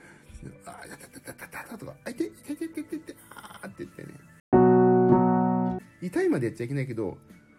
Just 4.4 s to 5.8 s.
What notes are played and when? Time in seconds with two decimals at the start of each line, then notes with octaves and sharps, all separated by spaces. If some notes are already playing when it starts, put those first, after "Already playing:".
4.53 B2 F#3 F#4
5.09 B2 F#3